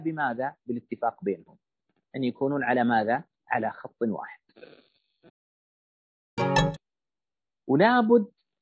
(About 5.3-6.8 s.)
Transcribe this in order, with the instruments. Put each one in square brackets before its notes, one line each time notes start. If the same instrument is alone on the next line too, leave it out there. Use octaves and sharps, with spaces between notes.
[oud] C#3 F#3 A#4
[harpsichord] C#5 A5